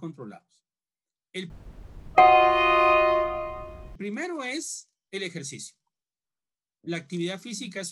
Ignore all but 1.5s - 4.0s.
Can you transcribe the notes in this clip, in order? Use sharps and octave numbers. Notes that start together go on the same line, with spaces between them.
F4 F#4 D#5 F#5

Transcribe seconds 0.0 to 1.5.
controlados. El